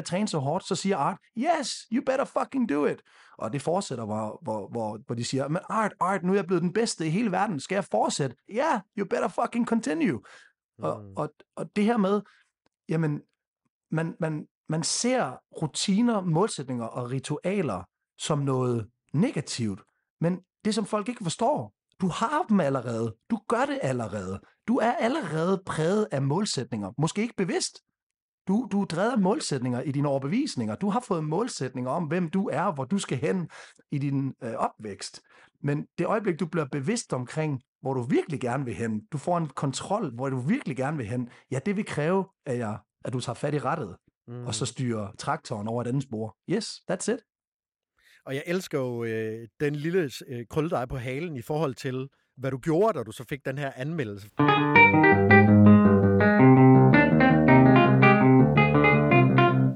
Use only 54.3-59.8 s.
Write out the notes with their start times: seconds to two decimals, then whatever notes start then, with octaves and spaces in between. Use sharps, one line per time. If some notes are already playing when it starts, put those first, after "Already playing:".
54.39 D3
54.48 G#4
54.57 D3
54.75 G2 A#4
54.94 D#3
55.04 G4
55.12 G2
55.30 G#2 G4
55.48 G#2
55.66 G#3
55.85 G2
56.03 G2
56.20 G#3
56.39 C3
56.57 C3
56.75 C2
56.93 D#2 D4
57.12 D#2
57.20 C4
57.30 D#2
57.48 C3 D#4
57.66 G#3
57.76 F4
57.84 C2
58.02 G#3 G4
58.21 C3
58.39 D2
58.57 D2 G#4
58.74 D3
58.84 G#4
58.93 D2
59.11 C2 F4
59.30 C2
59.38 F4
59.48 C2